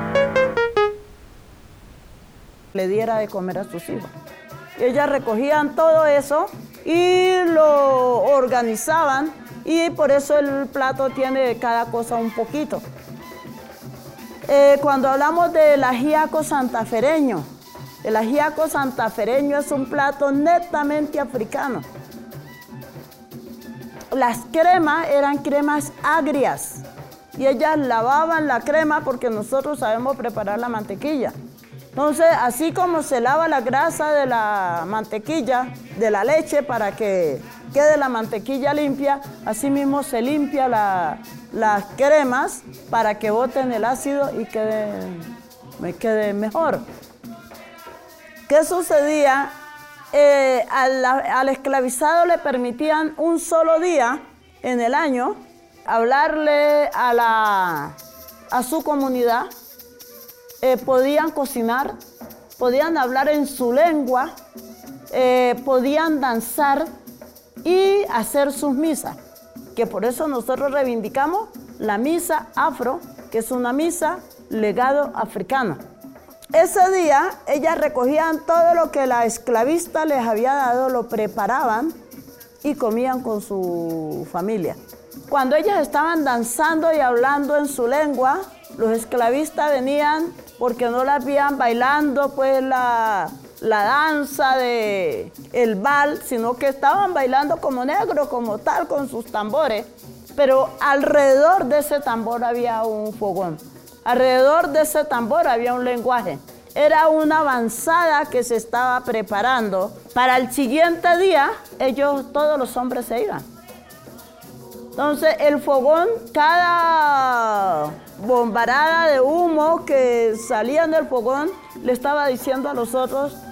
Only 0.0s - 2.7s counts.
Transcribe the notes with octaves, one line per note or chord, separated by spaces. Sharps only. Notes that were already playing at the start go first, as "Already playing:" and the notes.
Already playing: G2 E3 A3
C#5
C5
A#4
G#4